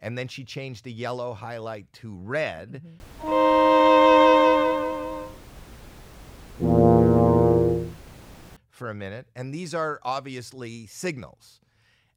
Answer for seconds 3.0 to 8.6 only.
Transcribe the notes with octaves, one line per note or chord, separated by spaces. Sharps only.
D#4 C5
E2 A#2